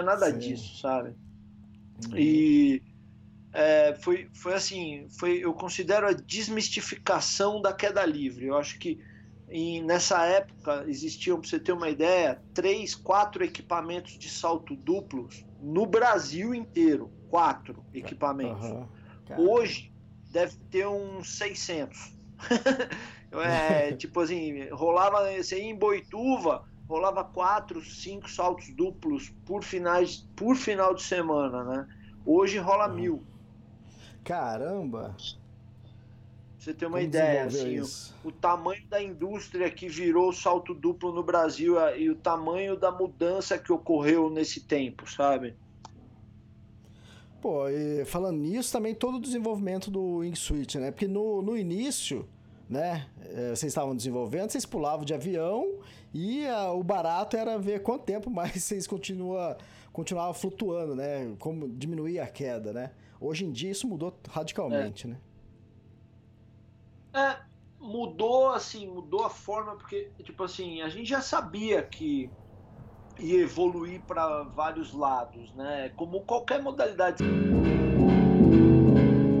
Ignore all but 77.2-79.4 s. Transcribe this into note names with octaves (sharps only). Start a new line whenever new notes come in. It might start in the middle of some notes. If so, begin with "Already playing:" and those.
Already playing: F#2 D#3 G#3
C2 C3 D#3
C#3 F#3 A3 C4
E2 C3 E3 A3
D#3 G#3 C#4